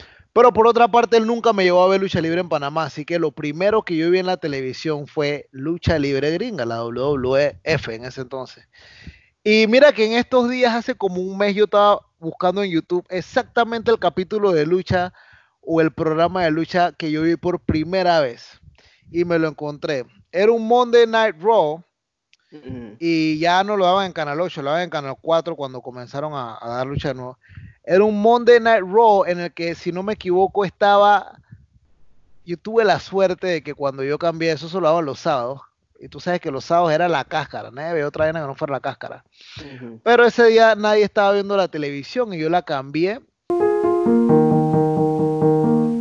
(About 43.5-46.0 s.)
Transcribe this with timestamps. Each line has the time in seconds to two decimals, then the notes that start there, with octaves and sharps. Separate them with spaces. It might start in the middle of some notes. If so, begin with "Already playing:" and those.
Already playing: F4
43.60 G#4
43.84 F4
44.06 A#3
44.29 D#3
44.51 D#3
44.73 D#3
44.97 D#3
45.19 D#3
45.41 D#3
45.63 A#3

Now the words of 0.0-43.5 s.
Pero por otra parte, él nunca me llevó a ver lucha libre en Panamá, así que lo primero que yo vi en la televisión fue lucha libre gringa, la WWF en ese entonces. Y mira que en estos días, hace como un mes, yo estaba buscando en YouTube exactamente el capítulo de lucha o el programa de lucha que yo vi por primera vez. Y me lo encontré. Era un Monday Night Raw. Y ya no lo daban en Canal 8, lo daban en Canal 4 cuando comenzaron a, a dar lucha de nuevo. Era un Monday Night Raw en el que, si no me equivoco, estaba. Yo tuve la suerte de que cuando yo cambié, eso solo daban los sábados. Y tú sabes que los sábados era la cáscara, nadie veía otra vez que no fuera la cáscara. Pero ese día nadie estaba viendo la televisión y yo la cambié